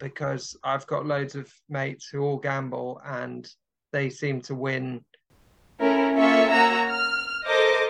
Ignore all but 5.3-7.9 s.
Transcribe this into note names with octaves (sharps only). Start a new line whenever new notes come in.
A3 C#4 E4 A#4
A#3 C#4 F4 A4 E5 C#6
A#3 F#4 C#5 A#5 E6
F6
A4 A#4 C5 D#5 D6